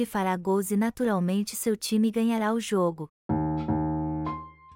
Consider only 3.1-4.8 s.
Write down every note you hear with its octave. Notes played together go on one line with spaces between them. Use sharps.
D#2
D#2
C6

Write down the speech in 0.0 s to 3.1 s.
fará gols e naturalmente seu time ganhará o jogo.